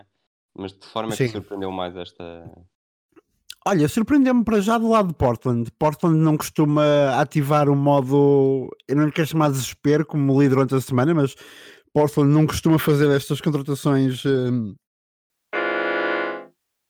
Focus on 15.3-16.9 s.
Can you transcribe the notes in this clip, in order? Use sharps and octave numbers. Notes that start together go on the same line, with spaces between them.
E3 G#3 C4 D4 F4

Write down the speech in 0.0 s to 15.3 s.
é? Mas de forma é que surpreendeu mais esta. Olha, surpreendeu-me para já do lado de Portland. Portland não costuma ativar o modo. Eu não quero chamar de desespero, como li durante a semana, mas Portland não costuma fazer estas contratações um,